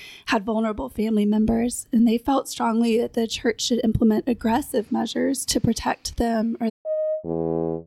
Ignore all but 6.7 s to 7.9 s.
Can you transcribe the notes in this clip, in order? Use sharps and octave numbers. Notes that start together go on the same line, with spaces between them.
D#5
E2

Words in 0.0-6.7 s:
had vulnerable family members. And they felt strongly that the church should implement aggressive measures to protect them or